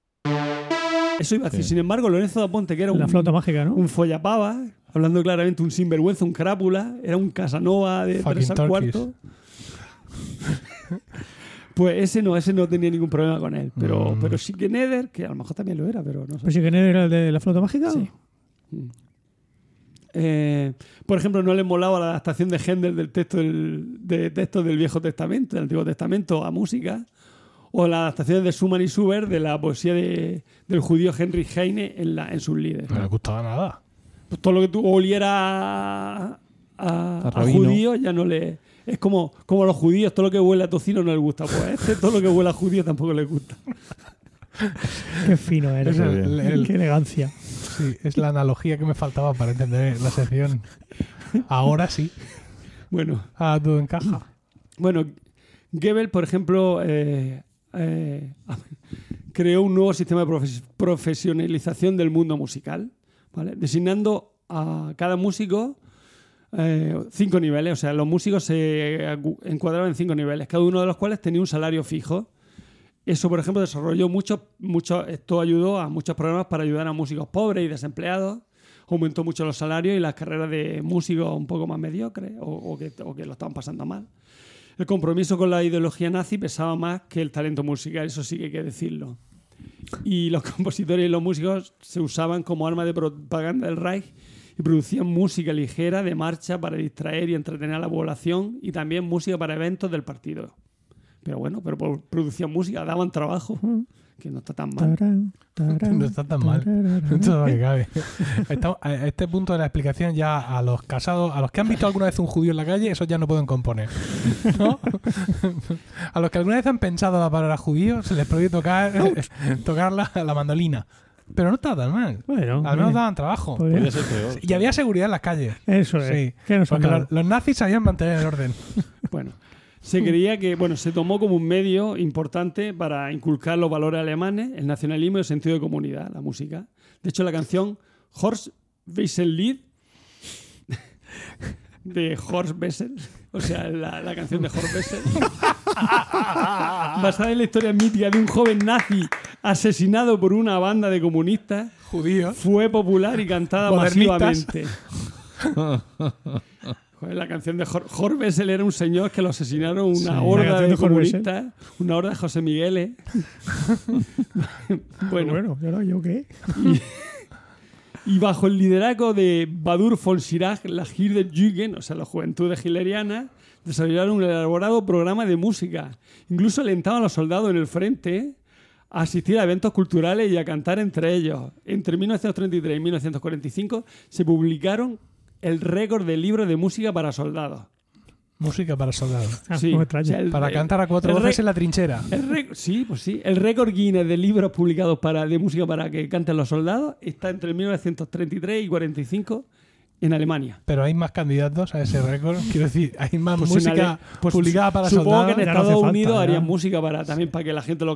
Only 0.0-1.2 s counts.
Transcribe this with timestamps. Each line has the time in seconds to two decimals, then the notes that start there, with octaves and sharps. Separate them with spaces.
0.25 D3
0.70 E4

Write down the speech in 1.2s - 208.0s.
Eso iba a decir. sí. Sin embargo, Lorenzo da Ponte, que era La un, flauta mágica, ¿no? un follapava, hablando claramente, un sinvergüenza, un crápula, era un Casanova de Fucking tres al cuarto. Pues ese no, ese no tenía ningún problema con él. Pero, Mm. pero sí que Neder, que a lo mejor también lo era, pero no sé. Pues sí que era el de la flauta mágica. Sí. Mm. Eh, por ejemplo, no le molaba la adaptación de Händel del texto del, de textos del Viejo Testamento, del Antiguo Testamento a música, o las adaptaciones de Schumann y Schubert de la poesía de- del judío Henry Heine en, la, en sus líderes. No le gustaba nada. Pues todo lo que tú oliera a, a- A a rabino. judío ya no le. Es como, como a los judíos, todo lo que huele a tocino no les gusta. Pues a este, todo lo que huele a judío tampoco les gusta. Qué fino eres. Es el- el- Qué elegancia. Sí, es la analogía que me faltaba para entender la sección. Ahora sí. Bueno, Ah, todo encaja. Bueno, Goebbels, por ejemplo, eh, eh, creó un nuevo sistema de profes- profesionalización del mundo musical, ¿vale? designando a cada músico eh, cinco niveles. O sea, los músicos se encuadraban en cinco niveles, cada uno de los cuales tenía un salario fijo. Eso, por ejemplo, desarrolló mucho, mucho, esto ayudó a muchos programas para ayudar a músicos pobres y desempleados. Aumentó mucho los salarios y las carreras de músicos un poco más mediocres o que, o que lo estaban pasando mal. El compromiso con la ideología nazi pesaba más que el talento musical, eso sí que hay que decirlo. Y los compositores y los músicos se usaban como arma de propaganda del Reich y producían música ligera de marcha para distraer y entretener a la población y también música para eventos del partido. Pero bueno, pero por- producían música, daban trabajo, que no está tan mal. Tarán, tarán, No está tan mal. Todo que cabe. Estamos- a este punto de la explicación ya a los casados, a los que han visto alguna vez un judío en la calle, esos ya no pueden componer. ¿no? A los que alguna vez han pensado la palabra judío, se les prohíbe tocar, tocar la, la mandolina. Pero no está tan mal. Bueno, Al menos bien. daban trabajo. Podría- ser peor. Y había seguridad en las calles. Eso es. Sí. Que nos han Porque dado. los, los nazis sabían mantener el orden. Bueno, se creía que, bueno, se tomó como un medio importante para inculcar los valores alemanes, el nacionalismo y el sentido de comunidad, la música. De hecho, la canción Horst Wessel de Horst Wessel, o sea, la, la canción de Horst Wessel, basada en la historia mítica de un joven nazi asesinado por una banda de comunistas, Judíos. fue popular y cantada masivamente. Joder, la canción de Jor Jorge Bessel era un señor que lo asesinaron una Sí, horda de de comunistas, una horda de José Migueles. bueno, Bueno, ¿y ahora yo qué? y bajo el liderazgo de Badur von Schirach, la Jugend, o sea, la juventud hitleriana, desarrollaron un elaborado programa de música. Incluso alentaban a los soldados en el frente a asistir a eventos culturales y a cantar entre ellos. Entre 1933 y 1945 se publicaron el récord de libros de música para soldados. Música para soldados. Ah, Sí, o sea, el- Para el- cantar a cuatro voces en la trinchera. El sí, pues sí. El récord Guinness de libros publicados para, de música para que canten los soldados está entre 1933 y 45 en Alemania. Pero hay más candidatos a ese récord. Quiero decir, hay más Pues música pues publicada para Supongo soldados. que en no Estados falta, Unidos harían música para también para que la gente lo